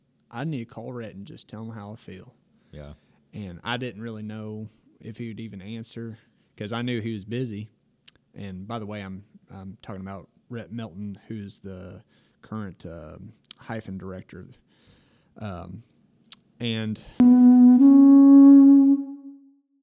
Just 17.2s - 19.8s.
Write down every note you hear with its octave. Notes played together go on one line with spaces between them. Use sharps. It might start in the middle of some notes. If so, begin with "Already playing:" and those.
Already playing: B3
C#4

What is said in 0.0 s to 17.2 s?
I need to call Rhett and just tell him how I feel. Yeah. And I didn't really know if he would even answer because I knew he was busy. And by the way, I'm I'm talking about Rhett Melton, who's the current um hyphen director. Um, and